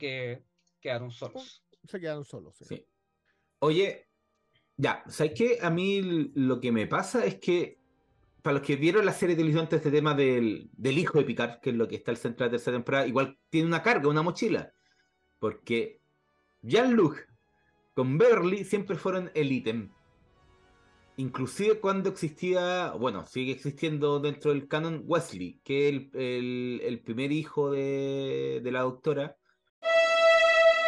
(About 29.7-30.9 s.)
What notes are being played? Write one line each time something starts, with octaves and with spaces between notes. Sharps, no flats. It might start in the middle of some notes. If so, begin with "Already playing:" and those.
E5